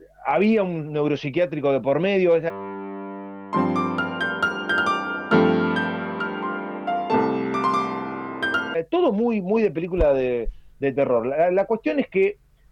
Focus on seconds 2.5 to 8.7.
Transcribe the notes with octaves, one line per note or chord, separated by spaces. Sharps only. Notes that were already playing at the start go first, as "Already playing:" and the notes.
Already playing: G2
G2 F3 C4 C6
D6
F6
G6
F6
G6
F6
D6
G2 F3 A3 C4 F6
G6
F6
C6
F5
C2 C3 A3 A5
D6
C6
D6
G6
F6